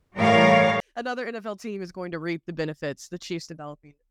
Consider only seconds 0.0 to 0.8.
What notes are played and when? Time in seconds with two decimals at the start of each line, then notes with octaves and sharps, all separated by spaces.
0.17 A2 E3 G3 A#4 C#5 F5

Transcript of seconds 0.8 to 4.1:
Another NFL team is going to reap the benefits. The Chiefs developing